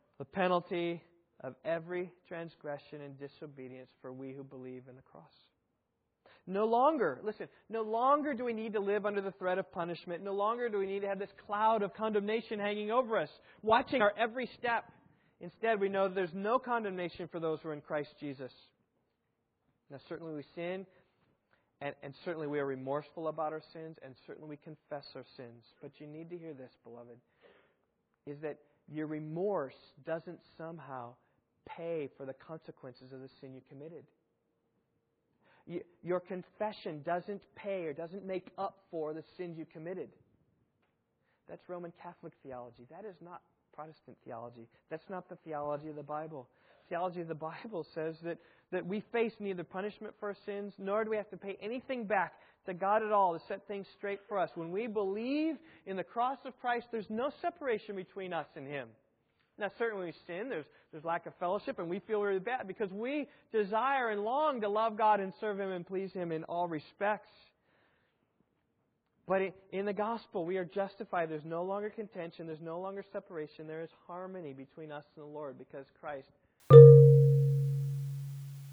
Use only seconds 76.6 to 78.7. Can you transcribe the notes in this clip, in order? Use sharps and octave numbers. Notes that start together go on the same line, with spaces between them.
C#3 A#4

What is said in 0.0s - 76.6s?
the penalty of every transgression and disobedience for we who believe in the cross. No longer, listen, no longer do we need to live under the threat of punishment. No longer do we need to have this cloud of condemnation hanging over us, watching our every step. Instead, we know that there's no condemnation for those who are in Christ Jesus. Now, certainly we sin, and, and certainly we are remorseful about our sins, and certainly we confess our sins. But you need to hear this, beloved, is that your remorse doesn't somehow pay for the consequences of the sin you committed your confession doesn't pay or doesn't make up for the sins you committed. That's Roman Catholic theology. That is not Protestant theology. That's not the theology of the Bible. Theology of the Bible says that, that we face neither punishment for our sins, nor do we have to pay anything back to God at all to set things straight for us. When we believe in the cross of Christ, there's no separation between us and Him. Now, certainly we sin, there's, there's lack of fellowship, and we feel really bad because we desire and long to love God and serve Him and please Him in all respects. But in the gospel, we are justified. There's no longer contention, there's no longer separation. There is harmony between us and the Lord because Christ,